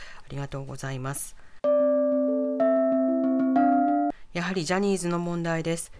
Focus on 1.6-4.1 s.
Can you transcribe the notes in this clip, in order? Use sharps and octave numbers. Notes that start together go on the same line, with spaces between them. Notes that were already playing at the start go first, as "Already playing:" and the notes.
C4 D5
C4
C4
C4
A4
C4
C4 E5
C4
C4
E4
C4
C4
D4 F5
D4
D4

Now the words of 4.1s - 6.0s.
やはりジャニーズの問題です。